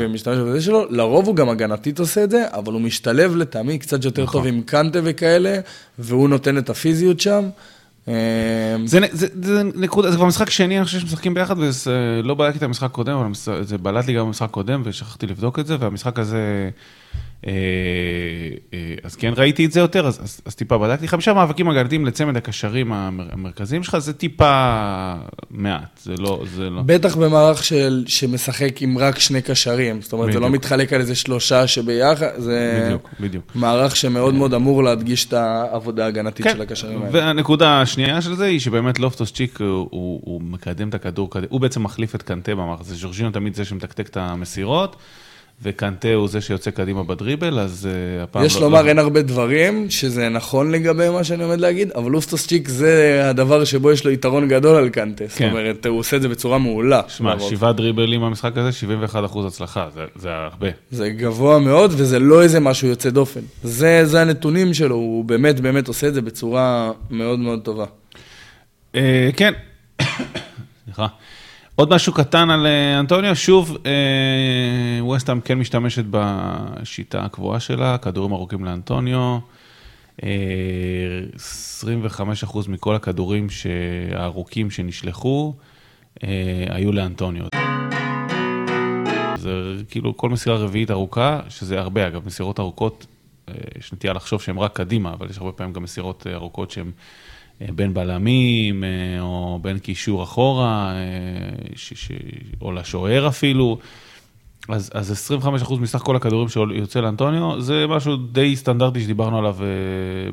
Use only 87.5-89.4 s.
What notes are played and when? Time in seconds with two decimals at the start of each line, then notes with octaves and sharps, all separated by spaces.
87.52 C#3 G#3 B3
87.91 C#3 G#3 B3
88.29 B2 F#3 B3
88.67 B2 F#3 B3
89.06 B2 A3 E4 G#4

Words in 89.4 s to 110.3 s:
זה כאילו כל מסירה רביעית ארוכה, שזה הרבה אגב, מסירות ארוכות, אה, יש נטייה לחשוב שהן רק קדימה, אבל יש הרבה פעמים גם מסירות אה, ארוכות שהן בין בלמים, אה, או בין קישור אחורה, אה, ש, ש, או לשוער אפילו. אז, אז 25% מסך כל הכדורים שיוצא לאנטוניו, זה משהו די סטנדרטי שדיברנו עליו אה,